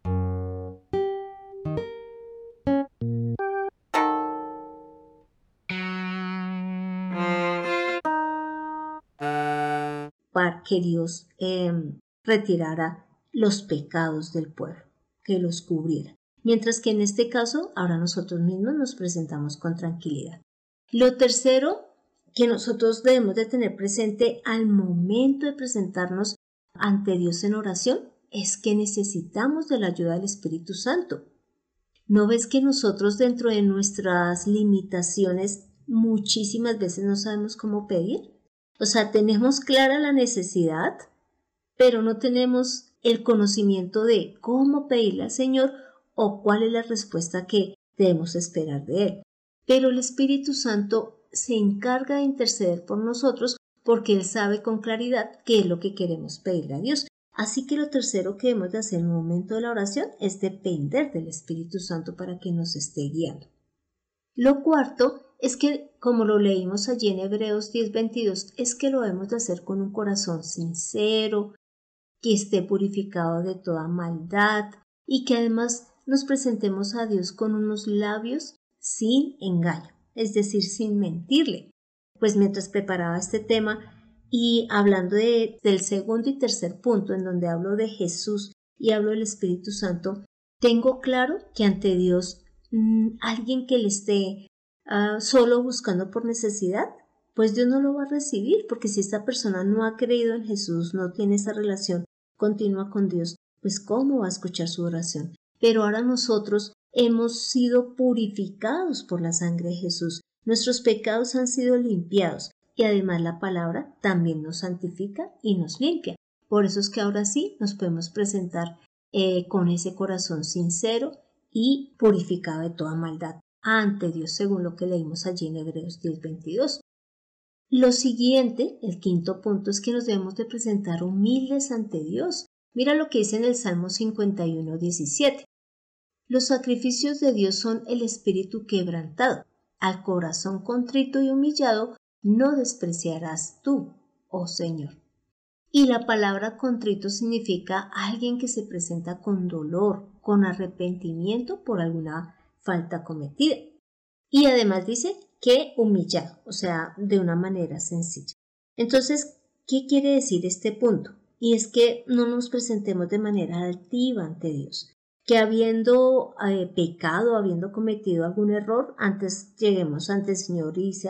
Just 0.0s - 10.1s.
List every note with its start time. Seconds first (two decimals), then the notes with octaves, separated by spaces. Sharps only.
0.05 F#2
0.93 G4
1.65 D#3
1.77 A#4
2.67 C#4
3.01 A#2
3.39 G4
3.94 D#3 F#3 A4
5.70 F#3
7.13 F3 C5
7.63 F4 C5
8.05 D#4
9.22 D3 F#5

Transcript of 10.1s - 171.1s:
para que Dios em, retirara los pecados del pueblo, que los cubriera. Mientras que en este caso, ahora nosotros mismos nos presentamos con tranquilidad. Lo tercero que nosotros debemos de tener presente al momento de presentarnos ante Dios en oración es que necesitamos de la ayuda del Espíritu Santo. ¿No ves que nosotros dentro de nuestras limitaciones muchísimas veces no sabemos cómo pedir? O sea, tenemos clara la necesidad, pero no tenemos el conocimiento de cómo pedirle al Señor o cuál es la respuesta que debemos esperar de Él. Pero el Espíritu Santo se encarga de interceder por nosotros porque Él sabe con claridad qué es lo que queremos pedirle a Dios. Así que lo tercero que debemos de hacer en el momento de la oración es depender del Espíritu Santo para que nos esté guiando. Lo cuarto es que, como lo leímos allí en Hebreos 10:22, es que lo debemos de hacer con un corazón sincero, que esté purificado de toda maldad y que además nos presentemos a Dios con unos labios sin engaño, es decir, sin mentirle. Pues mientras preparaba este tema y hablando del segundo y tercer punto en donde hablo de Jesús y hablo del Espíritu Santo, tengo claro que ante Dios mm, alguien que le esté Ah, solo buscando por necesidad, pues Dios no lo va a recibir, porque si esta persona no ha creído en Jesús, no tiene esa relación continua con Dios, pues ¿cómo va a escuchar su oración? Pero ahora nosotros hemos sido purificados por la sangre de Jesús, nuestros pecados han sido limpiados y además la palabra también nos santifica y nos limpia. Por eso es que ahora sí nos podemos presentar eh, con ese corazón sincero y purificado de toda maldad ante Dios, según lo que leímos allí en Hebreos 10:22. Lo siguiente, el quinto punto, es que nos debemos de presentar humildes ante Dios. Mira lo que dice en el Salmo 51:17. Los sacrificios de Dios son el espíritu quebrantado. Al corazón contrito y humillado no despreciarás tú, oh Señor. Y la palabra contrito significa alguien que se presenta con dolor, con arrepentimiento por alguna falta cometida. Y además dice que humillado, o sea, de una manera sencilla. Entonces, ¿qué quiere decir este punto? Y es que no nos presentemos de manera altiva ante Dios, que habiendo eh, pecado, habiendo cometido algún error, antes lleguemos ante el Señor y dice